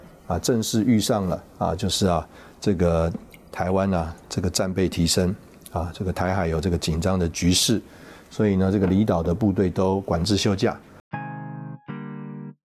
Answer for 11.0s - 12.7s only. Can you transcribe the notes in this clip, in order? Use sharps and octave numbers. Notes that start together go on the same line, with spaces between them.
C3 D#3 G#3 C4 G#5
D3 G3 A#3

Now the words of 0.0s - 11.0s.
啊，正式遇上了啊，就是啊，这个台湾啊，这个战备提升啊，这个台海有这个紧张的局势，所以呢，这个离岛的部队都管制休假。